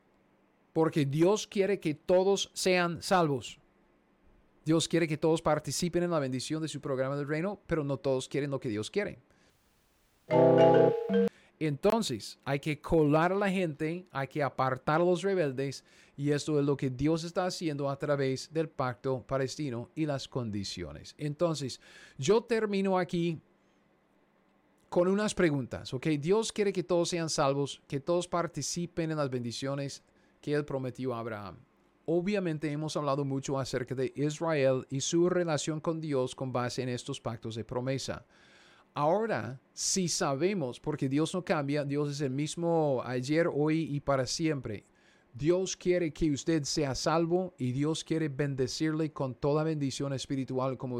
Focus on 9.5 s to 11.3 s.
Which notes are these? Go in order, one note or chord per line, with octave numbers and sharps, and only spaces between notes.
C3 E3 D#5 A5
A4 E5 G#5
A4 A#4
G3 A#4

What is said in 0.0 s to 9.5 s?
porque Dios quiere que todos sean salvos. Dios quiere que todos participen en la bendición de su programa del reino, pero no todos quieren lo que Dios quiere.